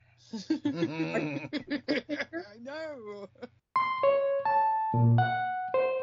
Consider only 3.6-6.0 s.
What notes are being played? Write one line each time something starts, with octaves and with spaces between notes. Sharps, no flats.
C6
C#5
A5
A#2
F#5
C5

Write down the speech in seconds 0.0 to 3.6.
I know.